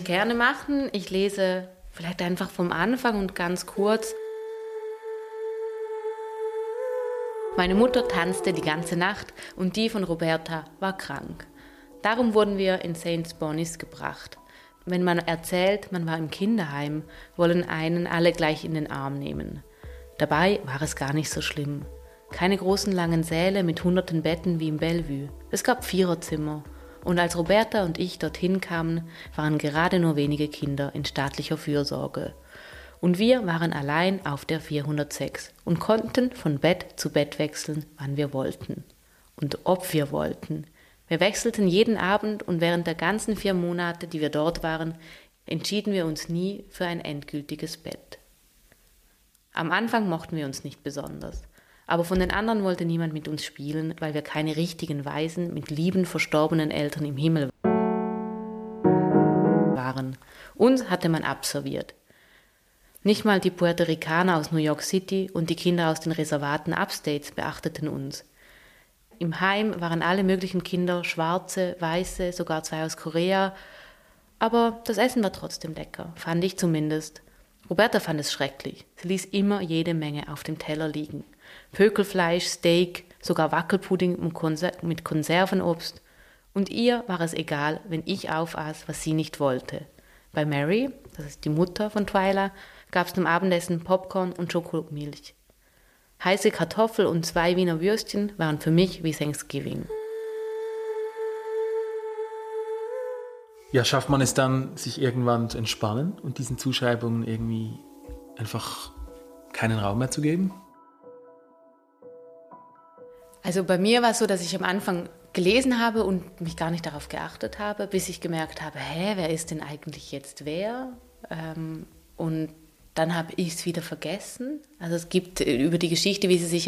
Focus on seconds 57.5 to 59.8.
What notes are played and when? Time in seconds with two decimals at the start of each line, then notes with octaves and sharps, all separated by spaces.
57.64 F#3 A3
58.84 D#3 F#3
59.11 G#3
59.14 D#3 F#3
59.34 F#3
59.44 E3 G#3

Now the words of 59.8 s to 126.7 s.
waren. Uns hatte man abserviert. Nicht mal die Puerto Ricaner aus New York City und die Kinder aus den Reservaten Upstates beachteten uns. Im Heim waren alle möglichen Kinder, schwarze, weiße, sogar zwei aus Korea. Aber das Essen war trotzdem lecker, fand ich zumindest. Roberta fand es schrecklich. Sie ließ immer jede Menge auf dem Teller liegen. Pökelfleisch, Steak, sogar Wackelpudding mit Konservenobst. Und ihr war es egal, wenn ich aufaß, was sie nicht wollte. Bei Mary, das ist die Mutter von Twyla, gab es zum Abendessen Popcorn und Schokomilch. Heiße Kartoffel und zwei Wiener Würstchen waren für mich wie Thanksgiving. Ja, schafft man es dann, sich irgendwann zu entspannen und diesen Zuschreibungen irgendwie einfach keinen Raum mehr zu geben? Also bei mir war es so, dass ich am Anfang gelesen habe und mich gar nicht darauf geachtet habe, bis ich gemerkt habe, hä, wer ist denn eigentlich jetzt wer? Ähm, und dann habe ich es wieder vergessen. Also es gibt über die Geschichte, wie sie sich